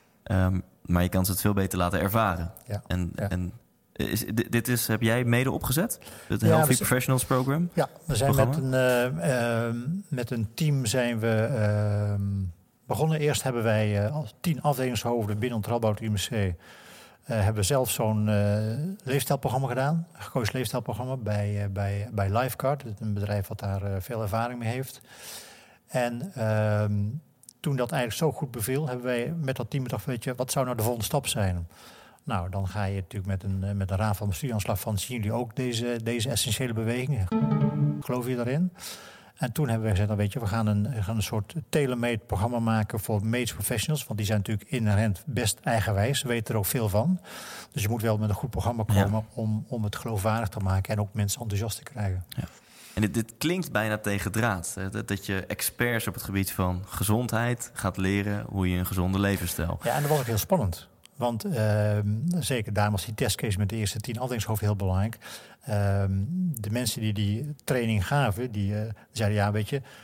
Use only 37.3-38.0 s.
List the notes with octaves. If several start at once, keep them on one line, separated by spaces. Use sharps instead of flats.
A3
D3
G#3
D3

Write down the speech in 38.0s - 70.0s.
Geloof je daarin? En toen hebben we gezegd, nou weet je, we gaan een, we gaan een soort tailor-made programma maken voor medisch professionals. Want die zijn natuurlijk inherent best eigenwijs, weten er ook veel van. Dus je moet wel met een goed programma Ja. komen om, om het geloofwaardig te maken en ook mensen enthousiast te krijgen. En En dit, dit klinkt bijna tegen draad. Dat, dat je experts op het gebied van gezondheid gaat leren hoe je een gezonde levensstijl. Ja, en dat was ook heel spannend. Want ehm, zeker daarom was die testcase met de eerste tien afdelingshoofden heel belangrijk. Ehm, de mensen die die training gaven, die eh, zeiden ja, weet je,